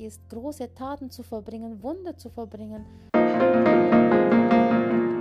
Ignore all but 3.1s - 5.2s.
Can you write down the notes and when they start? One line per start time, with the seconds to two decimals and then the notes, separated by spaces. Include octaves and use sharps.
3.14 F3 A#3 D#4
3.34 A#2
3.40 C4 F4
3.54 A#2
3.66 A#3 D#4
3.73 F3
3.92 A#2 A#3 D#4
4.11 F3 G#3 C4
4.31 A#2 A#3
4.51 F3 A#3
4.71 A#2
4.90 A#2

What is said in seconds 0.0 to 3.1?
ist, große Taten zu vollbringen, Wunder zu vollbringen.